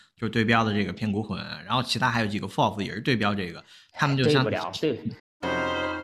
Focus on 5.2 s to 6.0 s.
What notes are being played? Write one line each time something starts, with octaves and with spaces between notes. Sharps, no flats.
F2 C3 C#4 D#4 F#4 C5 B5 F6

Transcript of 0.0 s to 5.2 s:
就是对标的这个偏股混，然后其他还有几个 FOF 也是对标这个，他们就像对不了，对